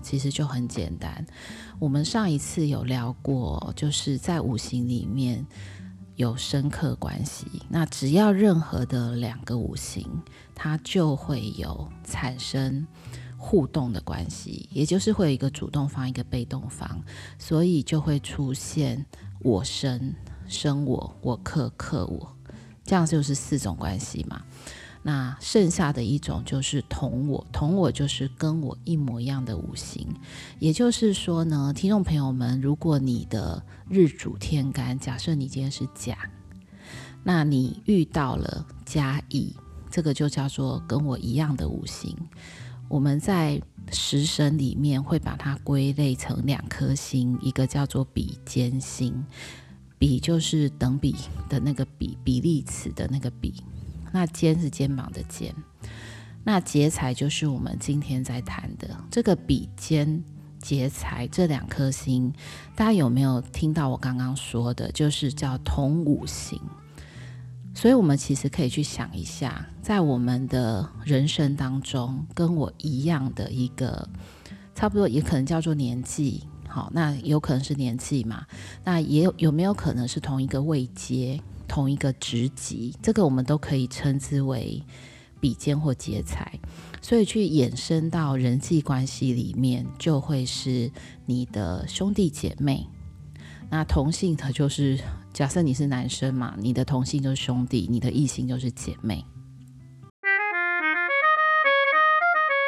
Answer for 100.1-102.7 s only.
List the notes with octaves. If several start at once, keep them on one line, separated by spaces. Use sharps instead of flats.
G4
G#4
F4
D#4
F4
C#5
D#5
D#5
C#5
C#5
D#5
F5
D#5
C#5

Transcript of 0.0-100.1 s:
其实就很简单。我们上一次有聊过，就是在五行里面有深刻关系。那只要任何的两个五行，它就会有产生互动的关系，也就是会有一个主动方，一个被动方，所以就会出现我生。生我，我克克我，这样就是四种关系嘛。那剩下的一种就是同我，同我就是跟我一模一样的五行。也就是说呢，听众朋友们，如果你的日主天干，假设你今天是甲，那你遇到了甲乙，这个就叫做跟我一样的五行。我们在食神里面会把它归类成两颗星，一个叫做比肩星，比就是等比的那个比，比例词的那个比，那肩是肩膀的肩，那劫财就是我们今天在谈的这个比肩劫财这两颗星，大家有没有听到我刚刚说的？就是叫同五行。所以，我们其实可以去想一下，在我们的人生当中，跟我一样的一个，差不多也可能叫做年纪，好，那有可能是年纪嘛，那也有有没有可能是同一个位阶、同一个职级？这个我们都可以称之为比肩或劫财。所以，去衍生到人际关系里面，就会是你的兄弟姐妹。那同性的就是，假设你是男生嘛，你的同性就是兄弟，你的异性就是姐妹。